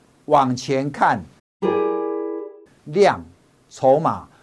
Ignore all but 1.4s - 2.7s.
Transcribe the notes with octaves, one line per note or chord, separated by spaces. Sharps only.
E4 G4 G#4 A#4 D5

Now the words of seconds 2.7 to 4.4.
量筹码，